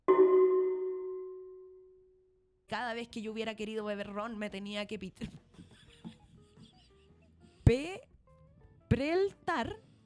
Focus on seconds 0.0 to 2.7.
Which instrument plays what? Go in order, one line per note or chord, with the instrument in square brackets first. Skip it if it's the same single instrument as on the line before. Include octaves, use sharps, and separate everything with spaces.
[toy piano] E4 F#4